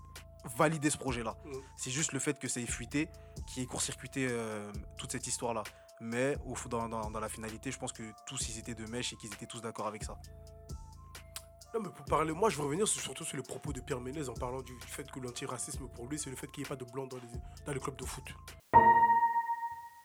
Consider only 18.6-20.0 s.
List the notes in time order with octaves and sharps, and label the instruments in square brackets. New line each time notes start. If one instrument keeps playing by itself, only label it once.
[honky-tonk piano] A#5